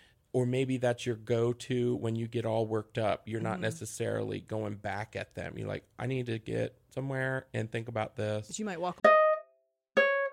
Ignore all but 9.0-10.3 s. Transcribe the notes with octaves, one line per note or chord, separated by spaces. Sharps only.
D#5
C#5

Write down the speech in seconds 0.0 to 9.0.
or maybe that's your go-to when you get all worked up. You're not mm-hmm. necessarily going back at them. You're like, I need to get somewhere and think about this But you might walk